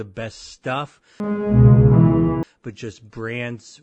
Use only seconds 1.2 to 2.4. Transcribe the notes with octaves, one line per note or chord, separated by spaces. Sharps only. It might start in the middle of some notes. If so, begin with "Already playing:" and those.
Already playing: G#3
C#2 B2
E3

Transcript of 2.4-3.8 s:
but just brands